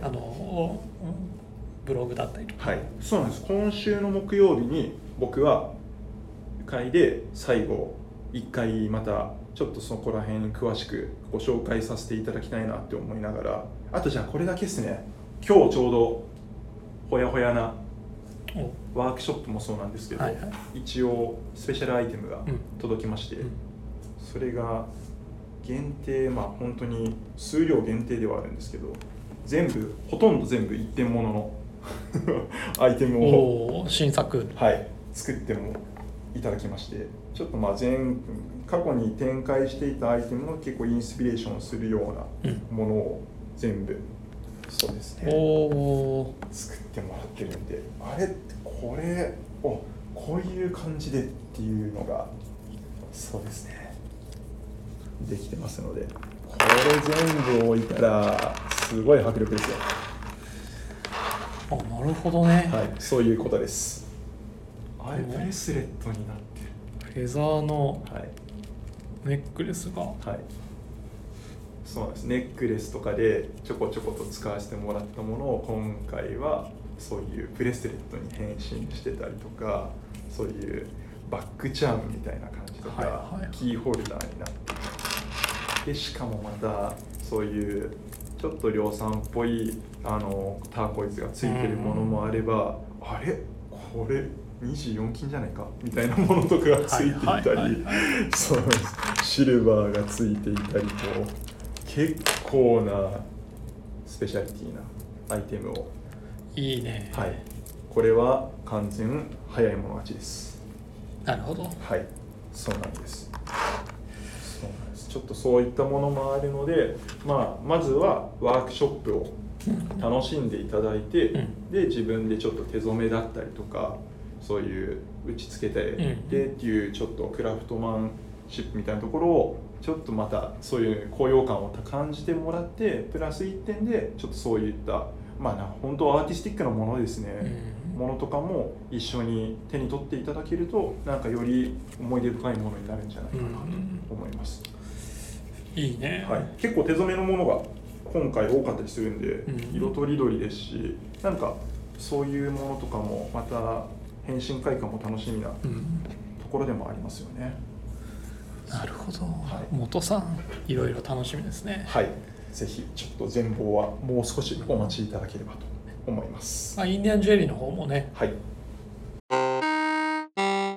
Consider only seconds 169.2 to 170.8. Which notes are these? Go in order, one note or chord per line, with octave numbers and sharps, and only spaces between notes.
C3
D#4
G3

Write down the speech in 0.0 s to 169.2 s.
あのうんブログだったりとか。はい。そうなんです。今週の木曜日に僕は会で最後一回またちょっとそこら辺に詳しくご紹介させていただきたいなって思いながらあとじゃあこれだけですね。今日ちょうどほやほやなお。ワークショップもそうなんですけど、はいはい。一応スペシャルアイテムがうん。届きまして、うん。それが限定まあ本当に数量限定ではあるんですけど全部ほとんど全部一点物のアイテムを、新作。はい、作ってもいただきましてちょっとまあ前過去に展開していたアイテムの結構インスピレーションするよううん。なものを全部そうですおね。お作ってもらってるんであれってこれおこういう感じでっていうのがそうですね。できてますのでこれ全部置いたらすごい迫力ですよ。あなるほどね、はいそういうことですあれうんブレスレットになってフェザーのるはい。ネックレスが。はい。そうなんです。ネックレスとかでちょこちょこと使わせてもらったものを今回はそういうブレスレットに変身してたりとかそういうバックチャームみたいな感じとか、はいはいはい。キーホルダーになってでしかもまたそういうちょっと量産っぽいあのターコイズがついてるものもあれば、あれ？これ？24金じゃないか？みたいなものとかがついていたり。シルバーがついていたりと。結構なスペシャリティなアイテムを。いいね、はい。これは完全早い者勝ちです。なるほど。はい。そうなんです。そうなんです。ちょっとそういったものもあるので、まあ、まずはワークショップを楽しんでいただいて、うん。で自分でちょっと手染めだったりとかそういう打ち付けてうん。でっていうちょっとクラフトマン シップみたいなところをちょっとまたそういう高揚感を感じてもらってプラス1点でちょっとそういった まあな本当アーティスティックなものですね、うんものとかも一緒に手に取っていただけるとなんかより思い出深いものになるんじゃないかなと思います、いいね、はい、結構手染めのものが今回多かったりするんで、うん。色とりどりですしなんかそういうものとかもまた変身開花も楽しみなとうん。ころでもありますよね。なるほど、はい。元さんいろいろ楽しみですね、はい。ぜひちょっと全貌はもう少しお待ちいただければと思います。まあ、インディアンジュエリーの方もねはい。